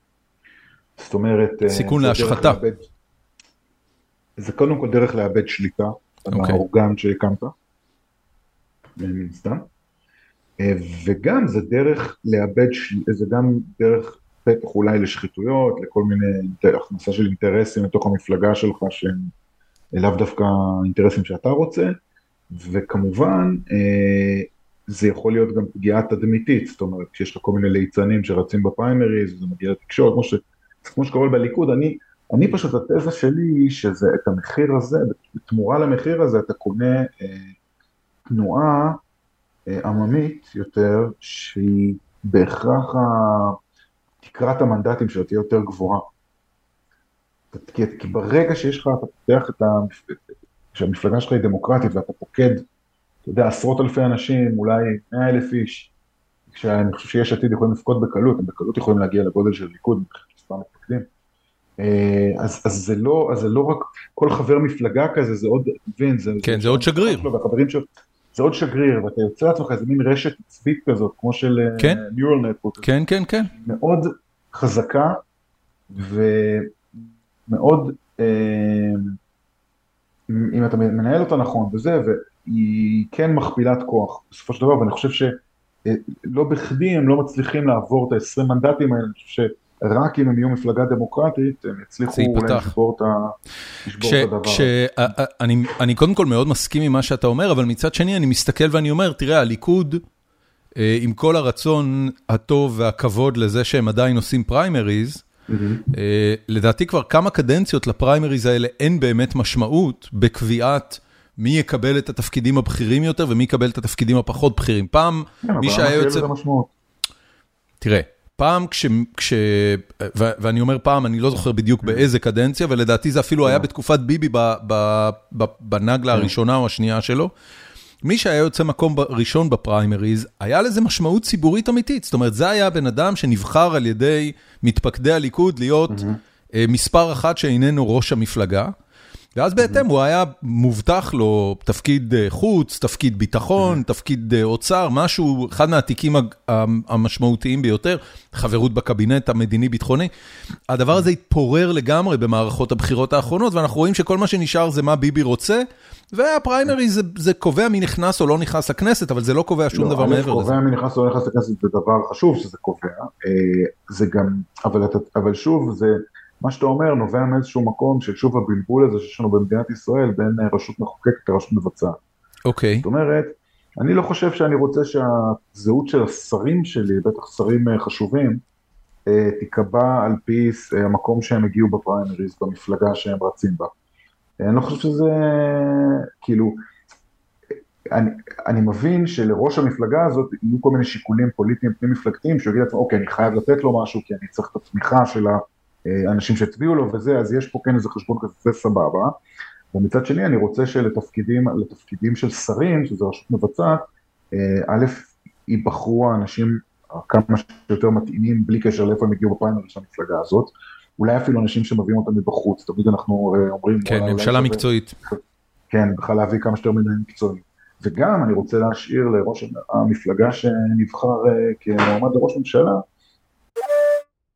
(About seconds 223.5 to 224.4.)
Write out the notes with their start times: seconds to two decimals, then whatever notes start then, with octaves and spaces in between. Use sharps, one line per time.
223.56 A#4
223.62 G5
223.68 D5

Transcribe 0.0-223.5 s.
זאת אומרת... סיכון להשחתה. לאבד, זה קודם כל דרך לאבד שליטה על okay. האורגן שהקמת, מן סתם, וגם זה דרך לאבד, זה גם דרך פתח אולי לשחיתויות, לכל מיני הכנסה של אינטרסים לתוך המפלגה שלך שהם לאו דווקא אינטרסים שאתה רוצה, וכמובן זה יכול להיות גם פגיעה תדמיתית, זאת אומרת, כשיש לך כל מיני ליצנים שרצים בפריימריז, זה מגיע לתקשורת, כמו, ש, כמו שקורה בליכוד, אני, אני פשוט, התזה שלי היא שזה, את המחיר הזה, בתמורה למחיר הזה אתה קונה אה, תנועה אה, עממית יותר, שהיא בהכרח תקרת המנדטים שלה תהיה יותר גבוהה. כי, כי ברגע שיש לך, אתה פותח את ה... כשהמפלגה שלך היא דמוקרטית ואתה פוקד אתה יודע, עשרות אלפי אנשים, אולי מאה אלף איש, כשאני חושב שיש עתיד יכולים לפקוד בקלות, הם בקלות יכולים להגיע לגודל של ליכוד מבחינת מספר מפקדים. אז, אז, זה לא, אז זה לא רק, כל חבר מפלגה כזה זה עוד, מבין, זה... כן, זה, זה עוד שגריר. שלו, והחברים שלו, זה עוד שגריר, ואתה יוצא לעצמך איזה מין רשת עצבית כזאת, כמו של כן. Neural Network, כן, כן, כן. מאוד חזקה ומאוד, אה, אם אתה מנהל אותה נכון וזה, והיא כן מכפילת כוח בסופו של דבר, ואני חושב שלא בכדי הם לא מצליחים לעבור את ה-20 מנדטים האלה, אני חושב שרק אם הם יהיו מפלגה דמוקרטית, הם יצליחו אולי. לשבור את ה- לשבור כש, את הדבר. כש, אה, אה, אני, אני קודם כל מאוד מסכים עם מה שאתה אומר, אבל מצד שני אני מסתכל ואני אומר, תראה, הליכוד, אה, עם כל הרצון הטוב והכבוד לזה שהם עדיין עושים פריימריז. אה, לדעתי כבר כמה קדנציות לפריימריז האלה אין באמת משמעות בקביעת מי יקבל את התפקידים הבכירים יותר ומי יקבל את התפקידים הפחות בכירים. פעם, כן, מי שהיה יוצא... תראה, פעם כש... כש ו- ואני אומר פעם, אני לא זוכר בדיוק באיזה קדנציה, ולדעתי זה אפילו היה בתקופת ביבי ב- ב- ב- בנגלה הראשונה או השנייה שלו. מי שהיה יוצא מקום ראשון בפריימריז, היה לזה משמעות ציבורית אמיתית. זאת אומרת, זה היה הבן אדם שנבחר על ידי מתפקדי הליכוד להיות אה, מספר אחת שאיננו ראש המפלגה. ואז בהתאם הוא היה מובטח לו תפקיד אה, חוץ, תפקיד ביטחון, תפקיד אה, אוצר, משהו, אחד מהתיקים המשמעותיים ביותר, חברות בקבינט המדיני-ביטחוני. הדבר הזה התפורר לגמרי במערכות הבחירות האחרונות, ואנחנו רואים שכל מה שנשאר זה מה ביבי רוצה, והפריימרי זה, זה קובע מי נכנס או לא נכנס לכנסת, אבל זה לא קובע שום לא, דבר מעבר לזה. קובע מי נכנס או לא נכנס לכנסת זה דבר חשוב שזה קובע, אה, זה גם, אבל, אבל שוב, זה, מה שאתה אומר נובע מאיזשהו מקום של שוב הבלבול הזה שיש לנו במדינת ישראל בין אה, רשות מחוקקת לרשות מבצעת. אוקיי, זאת אומרת, אני לא חושב שאני רוצה שהזהות של השרים שלי, בטח שרים אה, חשובים, אה, תיקבע על פי המקום שהם הגיעו בפריימריז במפלגה שהם רצים בה. אני לא חושב שזה, כאילו, אני, אני מבין שלראש המפלגה הזאת יהיו כל מיני שיקולים פוליטיים פנים מפלגתיים, שהוא יגיד לעצמו, אוקיי, אני חייב לתת לו משהו, כי אני צריך את התמיכה של האנשים שהצביעו לו וזה, אז יש פה כן איזה חשבון כזה, זה סבבה. ומצד שני, אני רוצה שלתפקידים לתפקידים של שרים, שזו רשות מבצעת, אה, א', ייבחרו האנשים כמה שיותר מתאימים, בלי קשר לאיפה הם הגיעו בפריימריז של המפלגה הזאת. אולי אפילו אנשים שמביאים אותם מבחוץ, תמיד אנחנו אה, אומרים... כן, ממשלה מקצועית. כן, בכלל להביא כמה שיותר מנהלים מקצועיים. וגם אני רוצה להשאיר לראש המפלגה שנבחר אה, כמועמד לראש ממשלה, אה,